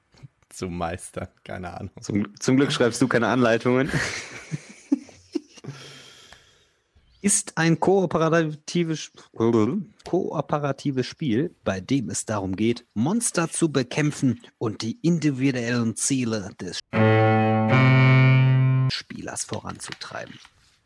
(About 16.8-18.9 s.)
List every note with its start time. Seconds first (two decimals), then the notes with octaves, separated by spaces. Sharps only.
16.93 A2
17.69 C3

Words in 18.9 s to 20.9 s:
Spielers voranzutreiben.